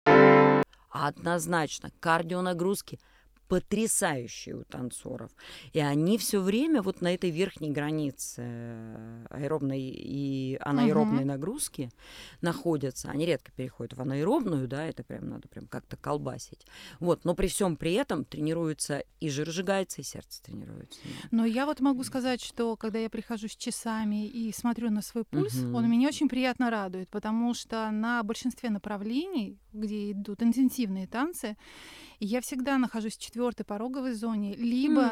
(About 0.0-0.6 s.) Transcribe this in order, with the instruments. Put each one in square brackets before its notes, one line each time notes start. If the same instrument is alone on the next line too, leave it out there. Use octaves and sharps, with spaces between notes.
[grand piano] D3 G3 C4 F4 A4